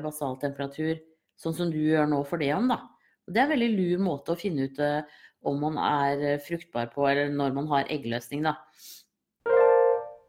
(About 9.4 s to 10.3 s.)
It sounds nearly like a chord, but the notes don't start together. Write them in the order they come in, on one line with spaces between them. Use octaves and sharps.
A#4 C5 F5 D5 A5